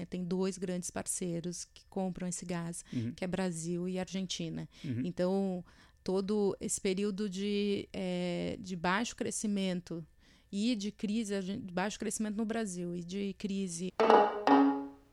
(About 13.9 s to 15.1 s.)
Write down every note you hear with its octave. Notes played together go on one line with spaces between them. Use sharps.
A3
G#3
C#3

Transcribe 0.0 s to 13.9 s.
tem dois grandes parceiros que compram esse gás, uhum. que é Brasil e Argentina. Uhum. Então, todo esse período de, é, de baixo crescimento e de crise, de baixo crescimento no Brasil e de crise